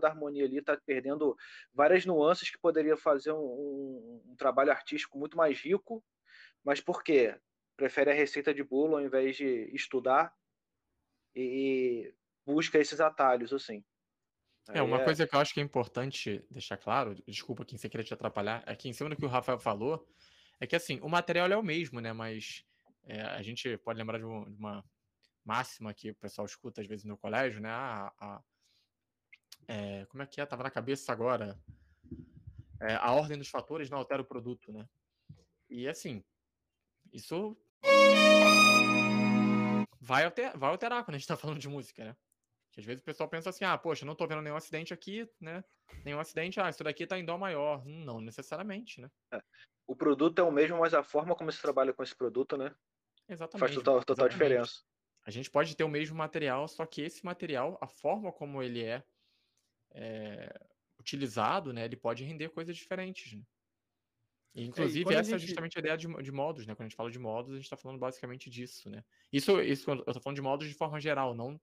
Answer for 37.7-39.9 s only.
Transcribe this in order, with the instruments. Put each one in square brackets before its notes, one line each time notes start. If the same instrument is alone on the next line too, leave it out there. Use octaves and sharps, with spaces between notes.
[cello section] B2 G#3 B3 D#4 [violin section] C#5
[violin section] D#5
D#6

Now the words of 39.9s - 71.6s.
vai, alter, vai alterar quando a gente está falando de música, né? Que às vezes o pessoal pensa assim, ah, poxa, não estou vendo nenhum acidente aqui, né? Nenhum acidente, ah, isso daqui está em dó maior. Não necessariamente, né? É. O produto é o mesmo, mas a forma como se trabalha com esse produto, né? Exatamente. Faz total, total diferença. A gente pode ter o mesmo material, só que esse material, a forma como ele é, é utilizado, né, ele pode render coisas diferentes. Né? Inclusive, é, essa é gente... é justamente a ideia de, de modos, né? Quando a gente fala de modos, a gente está falando basicamente disso, né? Isso, isso eu estou falando de modos de forma geral, não